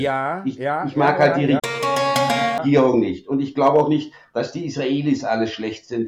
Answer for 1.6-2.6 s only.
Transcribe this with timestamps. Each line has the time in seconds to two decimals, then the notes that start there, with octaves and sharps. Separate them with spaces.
1.64 A#3
1.83 C#4
1.96 C#4
2.16 C#4
2.30 A#3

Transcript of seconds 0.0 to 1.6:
Ja, ich, ja, ich mag ja, halt die ja.